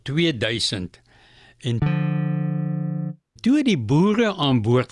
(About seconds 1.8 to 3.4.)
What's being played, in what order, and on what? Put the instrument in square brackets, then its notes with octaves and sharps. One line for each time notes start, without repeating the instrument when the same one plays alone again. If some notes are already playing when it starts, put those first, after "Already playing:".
[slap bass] D3 F3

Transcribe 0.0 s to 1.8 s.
2000 en